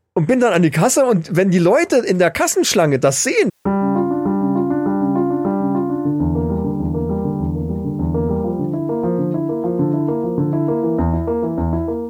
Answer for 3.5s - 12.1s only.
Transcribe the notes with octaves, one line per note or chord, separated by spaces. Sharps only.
G3
C#3
F4
D4
G3
C#3
F4
D4
G3
C#3
F4
D4
G3
C#3
F4
D4
D3
E2
A#3
G3
D3
E2
A#3
G3
D3
E2
A#3
G3
D3
E2
A#3
G3
F3
D3
E4
A#3
F3
D3
E4
A#3
F3
D3
E4
A#3
F3
D3
E4
A#3
E3
E2
E4
A#3
E3
E2
E4
A#3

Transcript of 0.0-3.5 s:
und bin dann an die Kasse und wenn die Leute in der Kassenschlange das sehen,